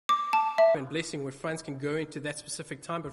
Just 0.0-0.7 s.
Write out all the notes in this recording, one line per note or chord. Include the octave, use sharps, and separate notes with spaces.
D6
A5
E5